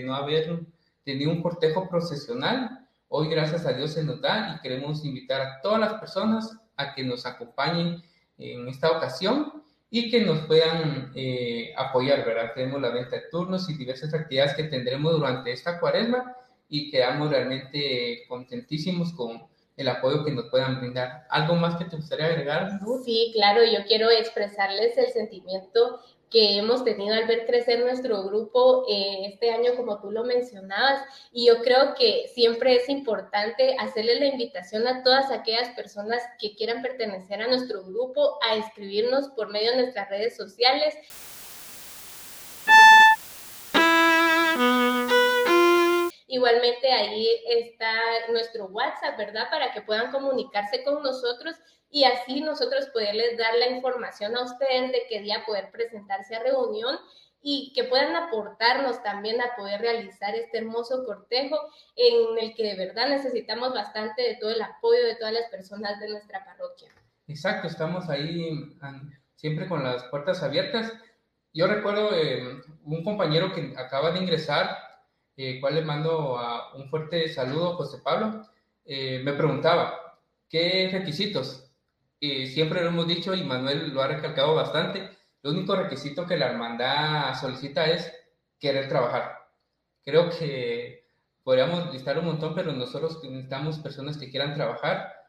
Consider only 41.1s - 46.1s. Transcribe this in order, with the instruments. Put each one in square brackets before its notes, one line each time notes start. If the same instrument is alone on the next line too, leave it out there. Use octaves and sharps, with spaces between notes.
[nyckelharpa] A5
[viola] E4
B3
B4
F4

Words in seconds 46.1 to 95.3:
Igualmente ahí está nuestro WhatsApp, ¿verdad? Para que puedan comunicarse con nosotros y así nosotros poderles dar la información a ustedes de qué día poder presentarse a reunión y que puedan aportarnos también a poder realizar este hermoso cortejo en el que de verdad necesitamos bastante de todo el apoyo de todas las personas de nuestra parroquia. Exacto, estamos ahí siempre con las puertas abiertas. Yo recuerdo eh, un compañero que acaba de ingresar, eh, cual le mando a un fuerte saludo, José Pablo, eh, me preguntaba, ¿qué requisitos? siempre lo hemos dicho y Manuel lo ha recalcado bastante, el único requisito que la hermandad solicita es querer trabajar. Creo que podríamos listar un montón, pero nosotros necesitamos personas que quieran trabajar